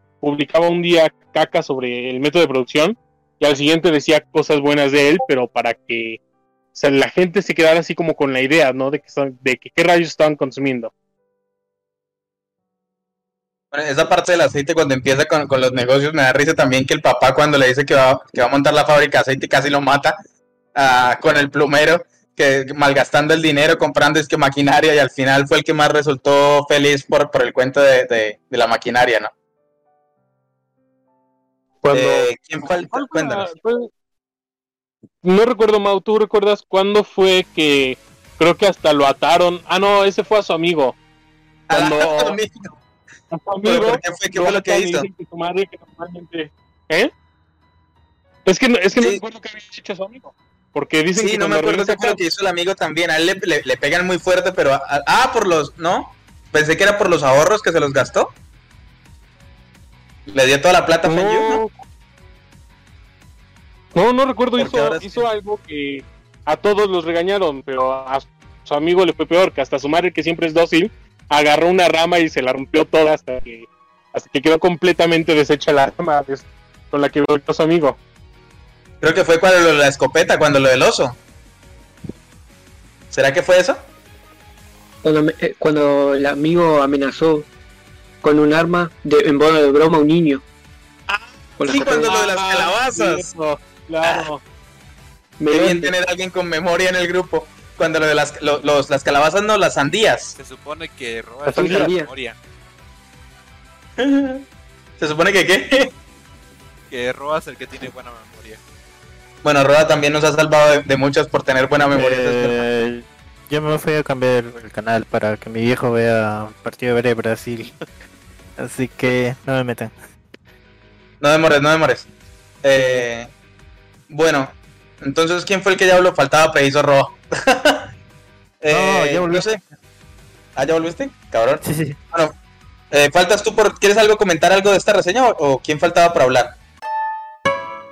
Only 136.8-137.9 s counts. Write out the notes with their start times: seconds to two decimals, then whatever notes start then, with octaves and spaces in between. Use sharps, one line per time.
136.82 D#5 A5
137.45 E4 C#5 B5 D6